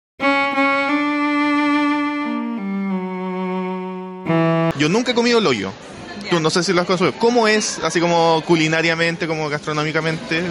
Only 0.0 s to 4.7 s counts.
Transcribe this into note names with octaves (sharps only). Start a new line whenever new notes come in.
C#4
C#4
D4
A#3
G3
F#3
E3